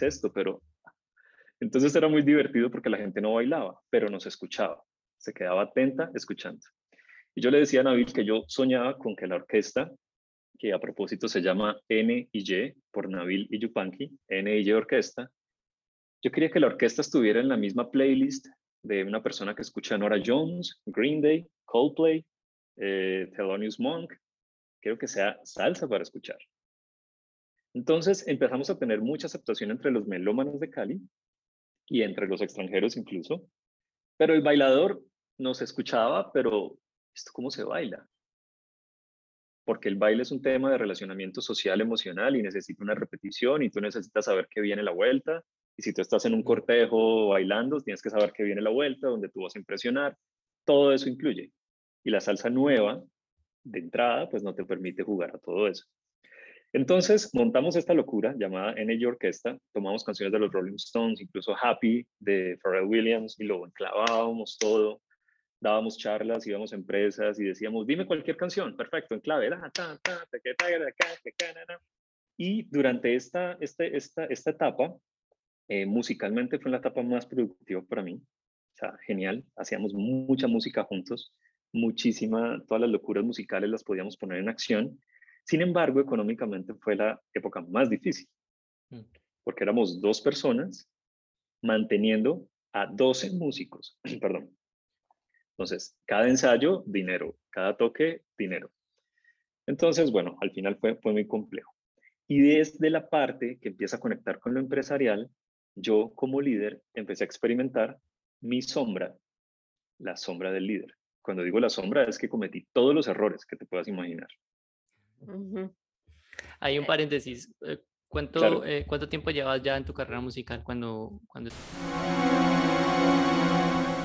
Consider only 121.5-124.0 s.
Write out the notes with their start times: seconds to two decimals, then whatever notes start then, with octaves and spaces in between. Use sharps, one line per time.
121.67 E3 F3 C4 C#4 F#5 C#6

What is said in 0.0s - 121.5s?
esto? Pero entonces era muy divertido porque la gente no bailaba, pero nos escuchaba, se quedaba atenta escuchando. Y yo le decía a Nabil que yo soñaba con que la orquesta, que a propósito se llama N y Y por Nabil y Yupanqui, N y Y Orquesta, yo quería que la orquesta estuviera en la misma playlist de una persona que escucha Nora Jones, Green Day, Coldplay, eh, Thelonious Monk. Quiero que sea salsa para escuchar. Entonces empezamos a tener mucha aceptación entre los melómanos de Cali y entre los extranjeros incluso. Pero el bailador nos escuchaba, pero ¿esto cómo se baila? Porque el baile es un tema de relacionamiento social, emocional y necesita una repetición y tú necesitas saber que viene la vuelta y si tú estás en un cortejo bailando, tienes que saber que viene la vuelta, donde tú vas a impresionar. Todo eso incluye. Y la salsa nueva, de entrada, pues no te permite jugar a todo eso. Entonces montamos esta locura llamada NJ Orquesta, tomamos canciones de los Rolling Stones, incluso Happy de Pharrell Williams y lo enclavábamos todo, dábamos charlas, íbamos a empresas y decíamos, dime cualquier canción, perfecto, en clave, y durante esta, este, esta, esta etapa eh, musicalmente fue la etapa más productiva para mí. O sea, genial. Hacíamos mucha música juntos, muchísima, todas las locuras musicales las podíamos poner en acción. Sin embargo, económicamente fue la época más difícil, mm. porque éramos dos personas manteniendo a 12 músicos, perdón. Entonces, cada ensayo, dinero, cada toque, dinero. Entonces, bueno, al final fue, fue muy complejo. Y desde la parte que empieza a conectar con lo empresarial, yo como líder empecé a experimentar mi sombra, la sombra del líder. Cuando digo la sombra es que cometí todos los errores que te puedas imaginar. Hay un paréntesis. Eh, ¿Cuánto, eh, ¿Cuánto tiempo llevas ya en tu carrera musical cuando, cuando